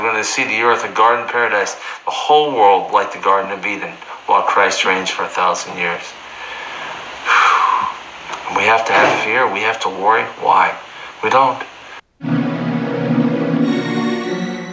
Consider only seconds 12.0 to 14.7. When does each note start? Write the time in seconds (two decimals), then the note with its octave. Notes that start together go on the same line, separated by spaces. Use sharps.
12.19 C3 D#3 E3 A#3 B3 C#4
13.60 A#3 D4 F4 F#4 C#6 A#6
14.19 F3 F#3 B6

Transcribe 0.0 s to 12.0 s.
We're going to see the earth a garden paradise. The whole world like the Garden of Eden while Christ reigns for a thousand years. We have to have fear. We have to worry. Why? We don't.